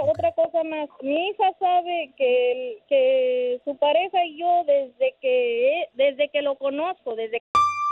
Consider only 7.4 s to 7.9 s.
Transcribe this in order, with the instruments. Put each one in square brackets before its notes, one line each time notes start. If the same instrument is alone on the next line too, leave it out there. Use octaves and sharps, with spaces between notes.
[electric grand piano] D6